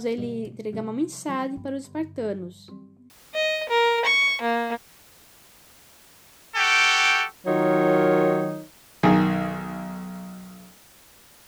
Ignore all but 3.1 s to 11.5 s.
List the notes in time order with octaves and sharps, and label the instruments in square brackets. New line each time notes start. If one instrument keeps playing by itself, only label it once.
[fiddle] D#5
A#4
C#6
A#3
[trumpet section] F#4 G4 A4 G5
[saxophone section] D#3 F#3 D#4 F4 A#4 C#5
[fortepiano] B1 D#3 G#4